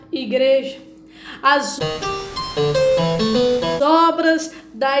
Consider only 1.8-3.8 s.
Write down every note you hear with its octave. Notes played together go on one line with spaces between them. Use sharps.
D#3
G4
C6
D3
C5
E3
A3
B3
E3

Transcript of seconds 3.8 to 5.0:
obras da